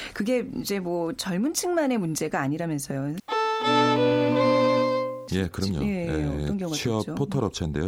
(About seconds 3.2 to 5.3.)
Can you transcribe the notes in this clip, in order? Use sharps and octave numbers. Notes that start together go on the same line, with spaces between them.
A4
B2 B3 D4 A4
B4
C5